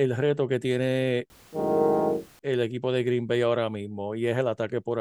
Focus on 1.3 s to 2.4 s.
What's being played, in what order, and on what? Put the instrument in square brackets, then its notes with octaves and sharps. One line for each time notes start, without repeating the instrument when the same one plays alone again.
[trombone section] F#2 A2 D#3 G#3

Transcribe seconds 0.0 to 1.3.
el reto que tiene